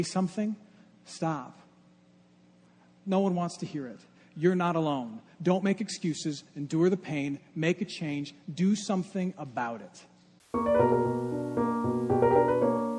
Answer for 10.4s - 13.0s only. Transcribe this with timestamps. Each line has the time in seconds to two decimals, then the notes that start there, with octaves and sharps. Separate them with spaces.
10.54 A#3 C#6
10.66 D5
10.75 B4
10.79 B2 A#4
10.92 A#4
11.05 B2
11.31 D4
11.57 A#3
11.84 B2
12.10 B2 G4
12.22 A#4
12.31 G4
12.35 D4 A#4
12.48 B4
12.61 A#3 C#5